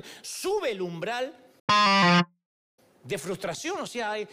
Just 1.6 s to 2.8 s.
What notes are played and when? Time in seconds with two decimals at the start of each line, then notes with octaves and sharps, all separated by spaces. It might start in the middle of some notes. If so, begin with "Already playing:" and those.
1.69 G#3
1.86 G3
2.02 F3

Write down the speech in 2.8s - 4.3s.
de frustración. O sea,